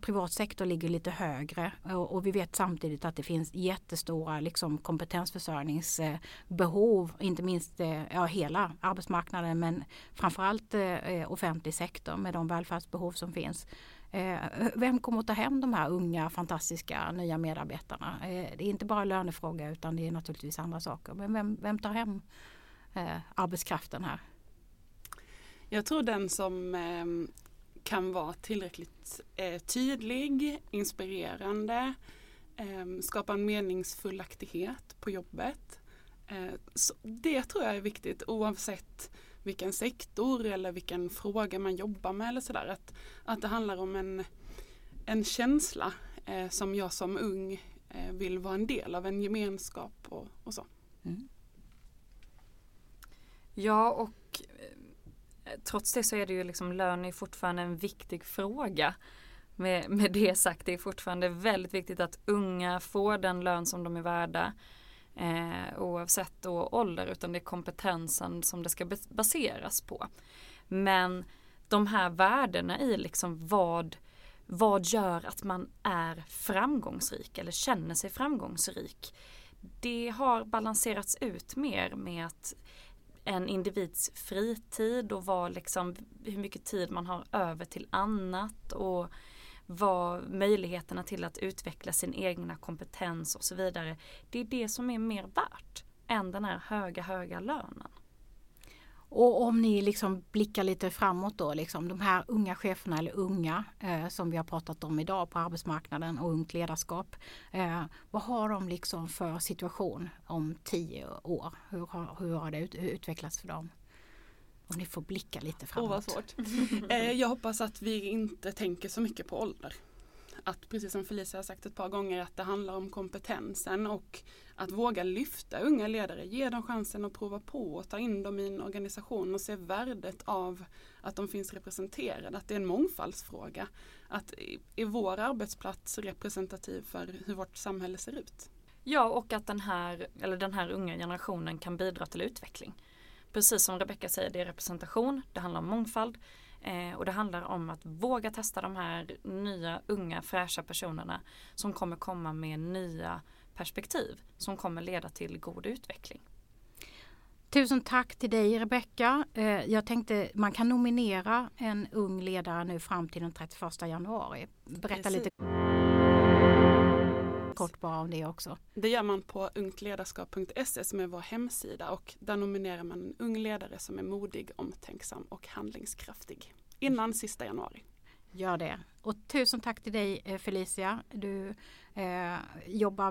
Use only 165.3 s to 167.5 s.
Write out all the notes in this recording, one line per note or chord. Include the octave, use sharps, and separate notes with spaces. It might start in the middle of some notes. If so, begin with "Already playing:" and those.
F2 A2 C3 F3